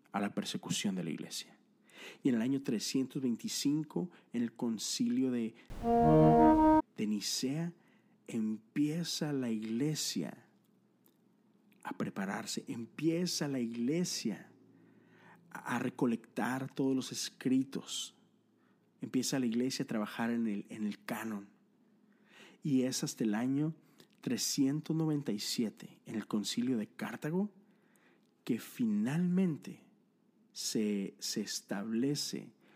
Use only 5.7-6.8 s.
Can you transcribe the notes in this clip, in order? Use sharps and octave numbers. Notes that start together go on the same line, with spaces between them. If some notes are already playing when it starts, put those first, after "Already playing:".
A#3
D#3
A#3
D#4
D#4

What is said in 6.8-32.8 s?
de Nicea, empieza la iglesia a prepararse, empieza la iglesia a recolectar todos los escritos, empieza la iglesia a trabajar en el, en el canon. Y es hasta el año 397, en el concilio de Cartago, que finalmente se, establece